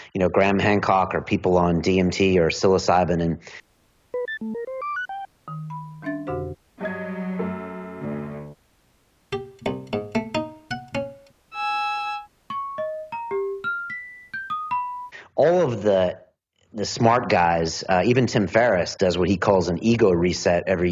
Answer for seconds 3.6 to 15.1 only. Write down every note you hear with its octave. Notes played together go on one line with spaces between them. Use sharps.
B4
A6
A3
A#4
C5
D6
F#6
G5
D#3
B5
G3 C#4 D4 E5 A6
F2 B2 D3 F#4 G4 C5
G2 F#3 D#5 G#6
F#2 A3
D2
G4
C2
G#2
A3
D#4
F#5
C#4
G#5 E6
C#6
D#5
A#5
G4
F6
B6
G6
D#6
B5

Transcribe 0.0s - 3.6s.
you know Graham Hancock or people on DMT or psilocybin, and